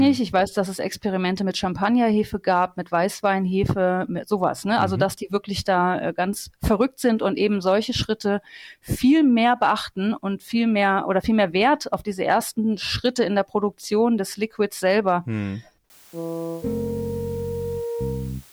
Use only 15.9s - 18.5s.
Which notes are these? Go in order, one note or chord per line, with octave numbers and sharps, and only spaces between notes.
E3
F#1 A3 C4 A#4
C2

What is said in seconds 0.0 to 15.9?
nicht. Ich weiß, dass es Experimente mit Champagnerhefe gab, mit Weißweinhefe, mit sowas. Ne? Also, Mhm. dass die wirklich da äh, ganz verrückt sind und eben solche Schritte viel mehr beachten und viel mehr oder viel mehr Wert auf diese ersten Schritte in der Produktion des Liquids selber Hm.